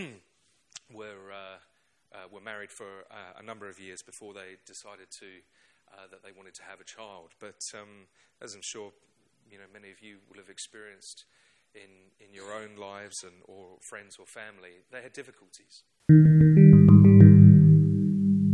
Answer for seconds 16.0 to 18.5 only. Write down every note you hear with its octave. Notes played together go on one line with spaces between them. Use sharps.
D#3
D#3
D#3
G3
G#2
G#2
G3
D#3